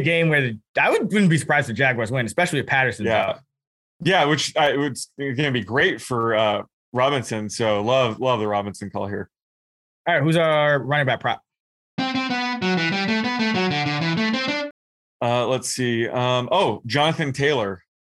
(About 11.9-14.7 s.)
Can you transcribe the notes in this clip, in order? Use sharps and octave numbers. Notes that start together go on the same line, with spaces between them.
C4
C4
B3
F#3
E3
G3
A3
B3
A3
F#3
D3
D3
E3
A3
C4
D4